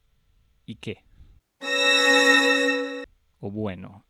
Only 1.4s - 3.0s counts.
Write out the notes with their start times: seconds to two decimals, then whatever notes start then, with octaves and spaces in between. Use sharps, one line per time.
1.64 C#4 B4 E6 A#6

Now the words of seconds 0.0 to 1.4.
¿y qué?